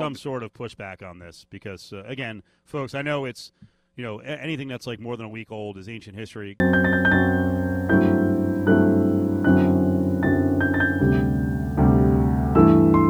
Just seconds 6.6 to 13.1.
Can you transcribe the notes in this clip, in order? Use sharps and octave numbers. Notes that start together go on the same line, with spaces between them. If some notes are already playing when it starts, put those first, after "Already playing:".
Already playing: F#2 F#3 C4 G6 A6
G6
A6
G6
G6
F#2 F#3 C4 A6
G2 F#3 A3 C4 E4 G6
G2 F#3 A3 C4 E4 F#6
F#2 D3 F#3 C4 E4 F#6
F#2 D3 F#3 C4 E4 A6
G6
A6
G6
D2 C3 G3
D2 C3 G3
G2 E3 A3 E4 E6
C6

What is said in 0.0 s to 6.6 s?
some sort of pushback on this because, uh, again, folks, I know it's you know anything that's like more than a week old is ancient history.